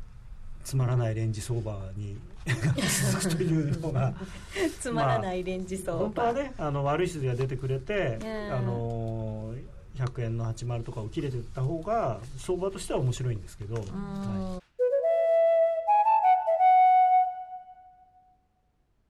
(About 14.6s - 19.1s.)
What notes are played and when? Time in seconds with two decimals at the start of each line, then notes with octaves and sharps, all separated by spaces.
14.79 B4
14.91 C#5
15.02 E5
15.87 G#5
16.05 A5
16.22 F#5
16.47 E5
16.59 F#5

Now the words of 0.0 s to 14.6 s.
つまらないレンジ相場に続くというのがつまらないレンジ相場、まあ、本当はねあの悪い数字が出てくれて、あの 100円の80とかを切れていった方が相場としては面白いんですけど、はい、